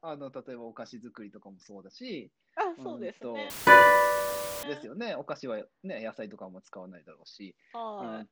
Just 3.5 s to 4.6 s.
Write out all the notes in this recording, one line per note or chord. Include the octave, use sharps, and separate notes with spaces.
B4 D5